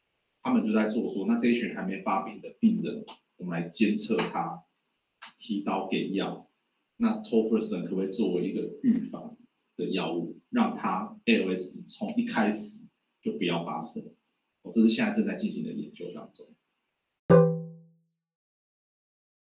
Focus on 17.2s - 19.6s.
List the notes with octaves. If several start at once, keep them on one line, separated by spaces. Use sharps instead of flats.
E3 G4 B4 C5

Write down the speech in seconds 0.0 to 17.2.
他们就在做说，那这一群还没发病的病人，我们来监测他，提早给药。那 Tofersen 可不可以作为一个预防 的药物，让它 ALS 从一开始 就不要发生？我这是现在正在进行的研究当中。